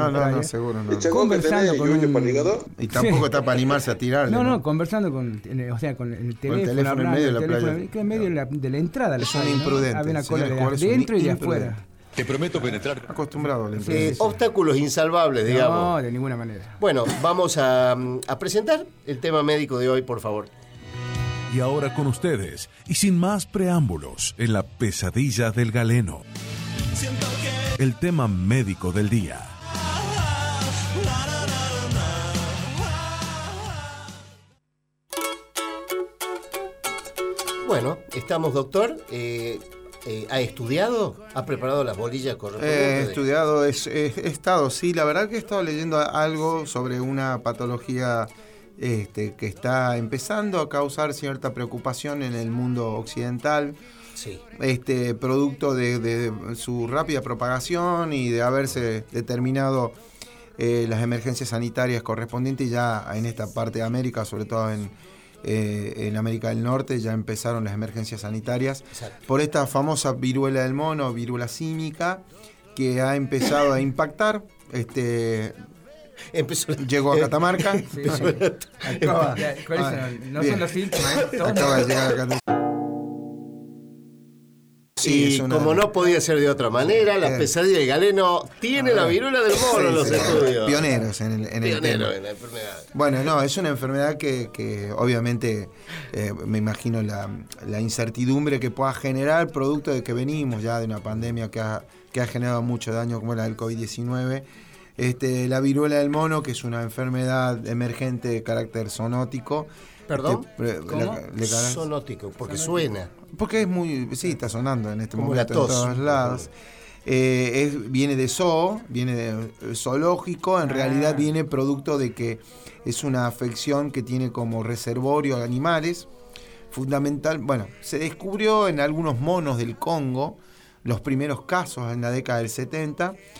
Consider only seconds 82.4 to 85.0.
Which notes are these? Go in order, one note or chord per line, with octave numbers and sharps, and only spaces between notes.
A#2 D3 B3 G#4